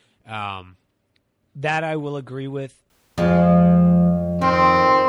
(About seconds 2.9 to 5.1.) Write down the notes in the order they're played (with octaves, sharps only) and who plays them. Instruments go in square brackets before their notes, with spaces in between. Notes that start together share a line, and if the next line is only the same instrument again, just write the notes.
[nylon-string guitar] F2 [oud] F3 G#3
[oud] D#3 [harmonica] C4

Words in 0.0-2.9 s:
Um, That I will agree with.